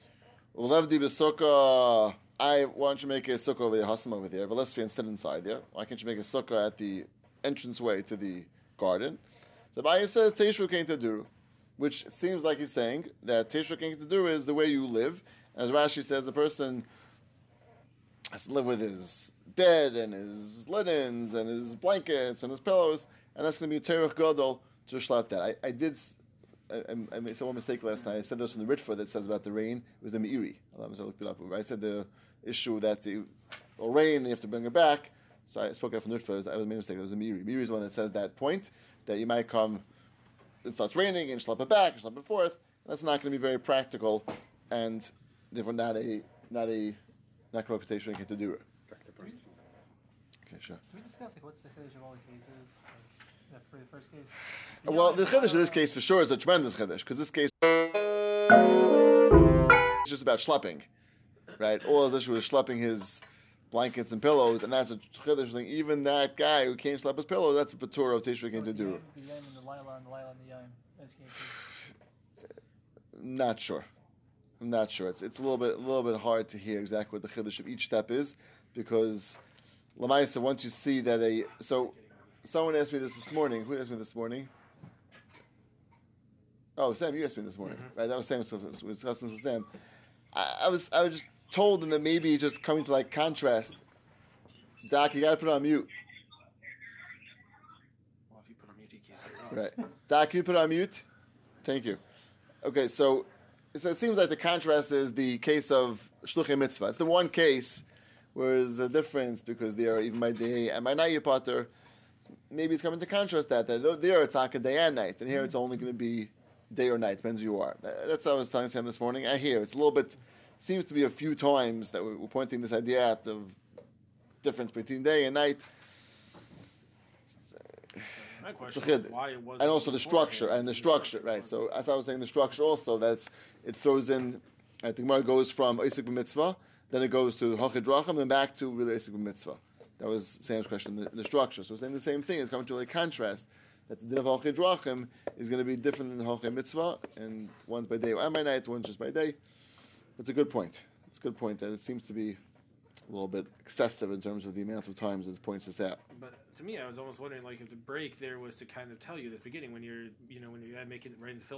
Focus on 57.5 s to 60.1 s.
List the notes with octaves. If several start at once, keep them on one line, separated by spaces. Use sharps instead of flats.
E3
G#3
F#3 A3 B3 D#5 F5 F#6
D4 A#4 C5
G1 D2 C3 E3 E4 F4 G#4
B4 G#5 A5 B5 F6 C#7